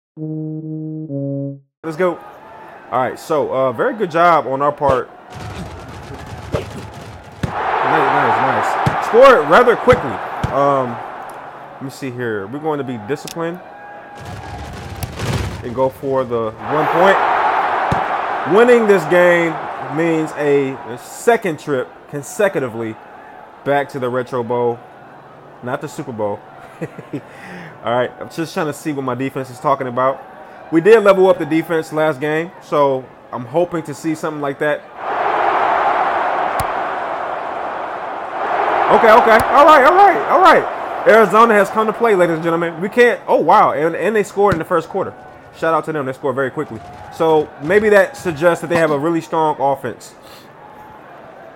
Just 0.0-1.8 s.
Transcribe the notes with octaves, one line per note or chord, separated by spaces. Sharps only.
D#3
D#3
C#3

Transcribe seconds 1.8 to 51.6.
Let's go. All right, so uh, very good job on our part. Nice, nice, nice. Score it rather quickly. Um, let me see here. We're going to be disciplined and go for the one point. Winning this game means a, second trip consecutively back to the Retro Bowl, not the Super Bowl. All right, I'm just trying to see what my defense is talking about. We did level up the defense last game, so I'm hoping to see something like that. Okay, okay. All right, all right, all right. Arizona has come to play, ladies and gentlemen. We can't. Oh wow, and, and they scored in the first quarter. Shout out to them. They scored very quickly. So maybe that suggests that they have a really strong offense.